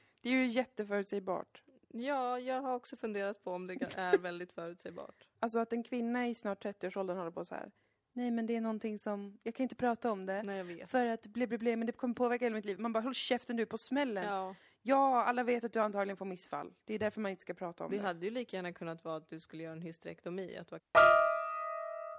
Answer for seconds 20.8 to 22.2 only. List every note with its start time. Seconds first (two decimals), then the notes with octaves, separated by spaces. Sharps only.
20.95 D#5 E5 D6 D#6 F6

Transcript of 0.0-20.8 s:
Det är ju jätteförutsägbart. Ja, jag har också funderat på om det är väldigt förutsägbart. Alltså att en kvinna i snart 30-årsåldern håller på så här. Nej, men det är någonting som, jag kan inte prata om det. Nej, jag vet. För att bli, bli, bli, men det kommer påverka hela mitt liv. Man bara, håll käften du på smällen. Ja. Ja, alla vet att du antagligen får missfall. Det är därför man inte ska prata om det det. hade ju lika gärna kunnat vara att du skulle göra en hysterektomi, att du har